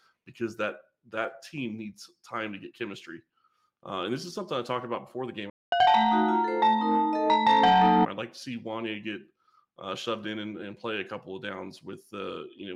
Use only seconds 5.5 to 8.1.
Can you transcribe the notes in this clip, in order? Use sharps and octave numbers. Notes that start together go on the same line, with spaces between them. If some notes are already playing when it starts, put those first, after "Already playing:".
F5
F#5
A5
A3 A#5
D#4 F#4
F4
A4 C5
A3 A5
C4 D#4 A#4
D#4
A4 D#5
A3 A#5
C#4 A4 C5 A5
F#3 F#5
A#3 D#4 A4